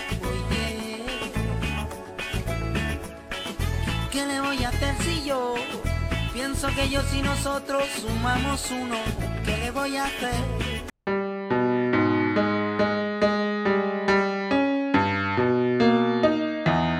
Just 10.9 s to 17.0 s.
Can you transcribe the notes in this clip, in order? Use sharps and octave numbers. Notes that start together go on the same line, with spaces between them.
G3
B2
G#2
G#3
G#3
G#3
G3
G3
C#4
G2
B2
A#3
D#4
E2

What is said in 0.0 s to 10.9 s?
Oye. ¿Qué le voy a hacer si yo pienso que yo y nosotros sumamos uno? ¿Qué le voy a hacer?